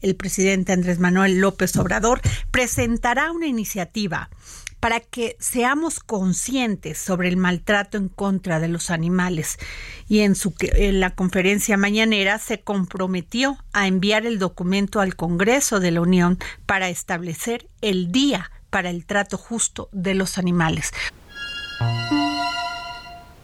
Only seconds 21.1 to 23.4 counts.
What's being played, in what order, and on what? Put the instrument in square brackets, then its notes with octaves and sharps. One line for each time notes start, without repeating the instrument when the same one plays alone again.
[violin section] F6 G#6
[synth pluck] A#2 [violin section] F5 B5 F6
[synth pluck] D4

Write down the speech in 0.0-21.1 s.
El presidente Andrés Manuel López Obrador presentará una iniciativa para que seamos conscientes sobre el maltrato en contra de los animales. Y en, su, la conferencia mañanera se comprometió a enviar el documento al Congreso de la Unión para establecer el día para el trato justo de los animales.